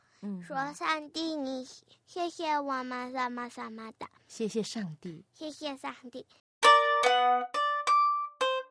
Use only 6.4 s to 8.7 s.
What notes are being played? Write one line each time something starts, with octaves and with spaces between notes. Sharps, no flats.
A#4 D5
B3 F#5
D5
D6
C5